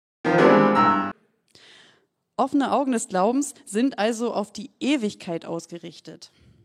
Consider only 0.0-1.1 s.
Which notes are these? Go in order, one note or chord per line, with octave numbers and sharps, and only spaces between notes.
D#3 F3
E3 G3 G#3 B3 C4 D4
G2 A#5 E6